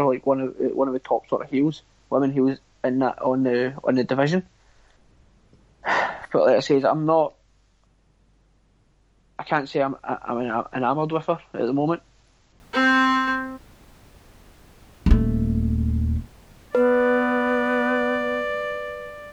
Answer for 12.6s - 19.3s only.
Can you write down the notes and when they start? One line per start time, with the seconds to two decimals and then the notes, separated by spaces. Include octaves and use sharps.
12.73 C4 C5
15.06 D#1 A3
16.75 B3 B4 D5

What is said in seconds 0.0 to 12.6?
of like one of one of the top sort of heels, women heels in that on the on the division. But like I said, I'm not. I can't say I'm I'm enamoured with her at the moment.